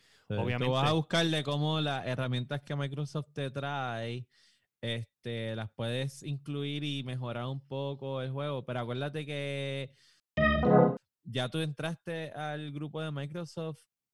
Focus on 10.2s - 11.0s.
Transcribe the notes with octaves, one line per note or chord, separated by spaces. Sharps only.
D2 D#5
C#3 F3 G#3 B3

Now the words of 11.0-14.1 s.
ya tú entraste al grupo de Microsoft.